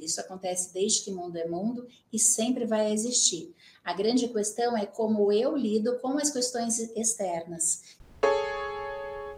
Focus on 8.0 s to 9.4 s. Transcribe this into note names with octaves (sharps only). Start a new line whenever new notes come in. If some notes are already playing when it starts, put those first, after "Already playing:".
G#4 A4 C#5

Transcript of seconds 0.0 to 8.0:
Isso acontece desde que mundo é mundo e sempre vai existir. A grande questão é como eu lido com as questões externas.